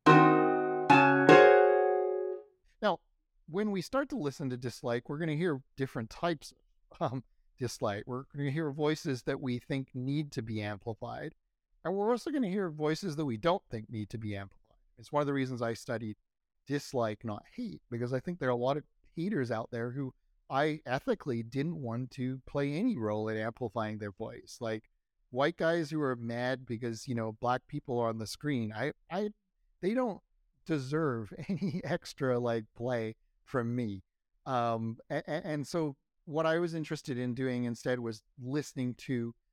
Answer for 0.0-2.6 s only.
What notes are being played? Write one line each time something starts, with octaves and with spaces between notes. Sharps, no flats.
D#3 C4 D#4 F#4 A#4
C#3 C#4 F#4 G#5 A5
F#4 G#4 A#4 C5 C#5 F#5